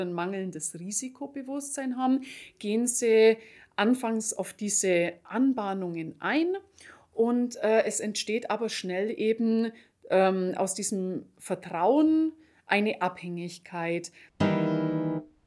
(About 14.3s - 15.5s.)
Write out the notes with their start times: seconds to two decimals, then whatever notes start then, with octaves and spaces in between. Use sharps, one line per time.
14.40 D#3 E3 G3 A#3 D#4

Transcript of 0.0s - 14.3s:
ein mangelndes Risikobewusstsein haben, gehen sie anfangs auf diese Anbahnungen ein und äh, es entsteht aber schnell eben ähm, aus diesem Vertrauen eine Abhängigkeit.